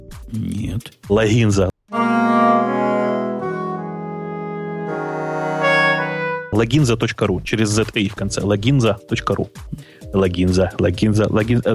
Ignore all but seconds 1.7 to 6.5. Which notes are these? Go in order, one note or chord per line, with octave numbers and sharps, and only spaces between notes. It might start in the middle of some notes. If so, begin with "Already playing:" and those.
B2 G#3 A#3
C#4
E4
F#2 E3 G#3 F#4
G#4
F#2 D#3 F#3
C#5
B4